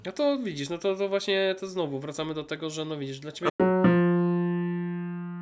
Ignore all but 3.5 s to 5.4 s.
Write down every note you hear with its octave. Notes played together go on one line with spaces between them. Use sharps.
F#3
F3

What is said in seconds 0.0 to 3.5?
No to widzisz, no to, to właśnie to znowu wracamy do tego, że no widzisz, dla ciebie...